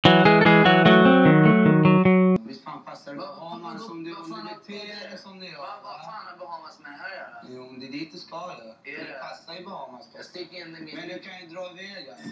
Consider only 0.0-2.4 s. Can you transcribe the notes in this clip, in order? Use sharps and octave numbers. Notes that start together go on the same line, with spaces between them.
E3 F#3 F#4
E3 G#3 G#4
A4
E3 G#3 G#4
E3 F#3 F#4
F#3 A3 F#4
C4
D#3
A3
D#3
F#3
F#3